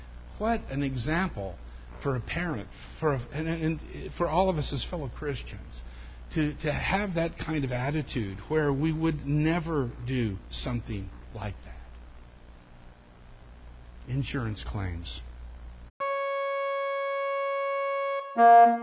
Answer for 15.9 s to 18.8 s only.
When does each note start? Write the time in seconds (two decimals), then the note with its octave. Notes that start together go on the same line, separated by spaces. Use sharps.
16.00 C#5
18.37 A#3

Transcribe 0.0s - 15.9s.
What an example for a parent, for and, and for all of us as fellow Christians, to, to have that kind of attitude where we would never do something like that. Insurance claims.